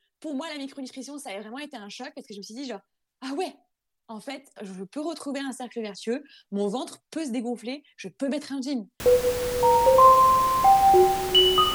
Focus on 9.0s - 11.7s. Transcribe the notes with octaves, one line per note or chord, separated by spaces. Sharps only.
B4
A#5
C5
C6
G5
F#4
F#7
D#6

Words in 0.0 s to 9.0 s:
pour moi, la micronutrition, ça a vraiment été un choc parce que je me suis dit, genre, ah ouais, en fait, je peux retrouver un cercle vertueux, mon ventre peut se dégonfler, je peux mettre un gym.